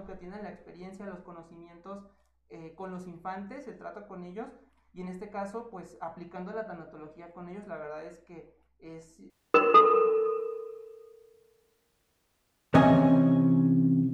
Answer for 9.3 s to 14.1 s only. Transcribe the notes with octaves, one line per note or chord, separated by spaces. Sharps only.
A#4
A4
C3 E3 C4 C#4 D#5 G#5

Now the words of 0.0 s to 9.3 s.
Que tiene la experiencia, los conocimientos eh, con los infantes, se trata con ellos y en este caso pues aplicando la tanatología con ellos, la verdad es que es